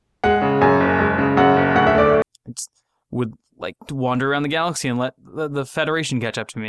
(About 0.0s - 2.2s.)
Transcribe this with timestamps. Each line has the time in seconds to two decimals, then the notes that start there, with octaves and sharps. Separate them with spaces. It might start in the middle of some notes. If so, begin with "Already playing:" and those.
0.24 G#3 F#5
0.42 C#3
0.61 F#2 G#5
0.80 F#1
0.99 G#3
1.18 C#3
1.37 F#2 F#5
1.56 F#1
1.75 D2 F#5
1.87 E5
1.95 A3 D5